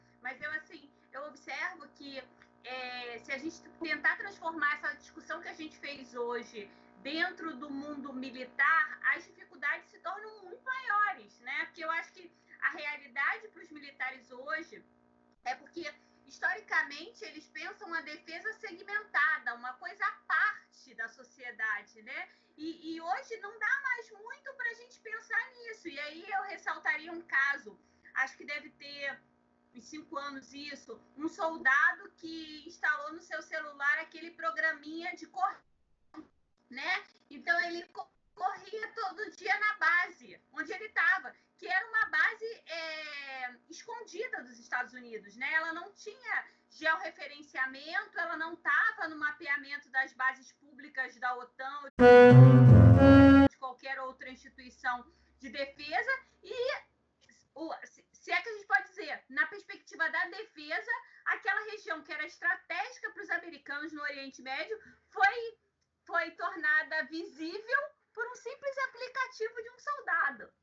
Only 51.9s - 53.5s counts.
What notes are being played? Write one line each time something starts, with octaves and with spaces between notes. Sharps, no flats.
B3
C3
F2 A2
C#4